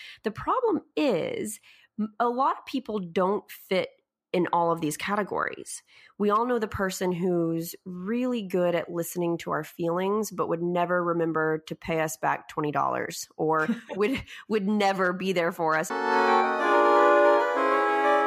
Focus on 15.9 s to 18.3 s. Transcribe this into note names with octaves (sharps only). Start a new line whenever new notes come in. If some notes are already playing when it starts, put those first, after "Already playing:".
Already playing: A#3 C#4 F#4 A4 A5
G#5
G5
D#5
D4 F4 G#4 D5
A#4
A#4
B4
A#4
B4
C#4 E4 G#4 C5
C#5
C#5
D5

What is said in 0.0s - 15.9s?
The problem is a lot of people don't fit in all of these categories. We all know the person who's really good at listening to our feelings, but would never remember to pay us back $20 or would, would never be there for us